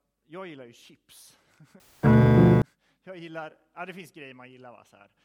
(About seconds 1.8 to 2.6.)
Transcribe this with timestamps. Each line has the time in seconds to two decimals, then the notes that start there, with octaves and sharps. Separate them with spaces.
2.03 D2 B2
2.21 D2
2.37 F3